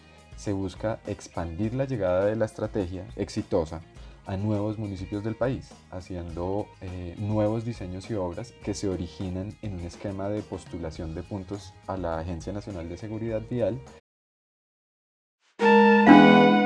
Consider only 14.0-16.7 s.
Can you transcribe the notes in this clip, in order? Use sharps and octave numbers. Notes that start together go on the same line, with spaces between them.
G#3 A#4 A5
E2 C#4 D4 B4 F5 F#5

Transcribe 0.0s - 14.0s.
se busca expandir la llegada de la estrategia exitosa a nuevos municipios del país, haciendo eh, nuevos diseños y obras que se originan en un esquema de postulación de puntos a la Agencia Nacional de Seguridad Vial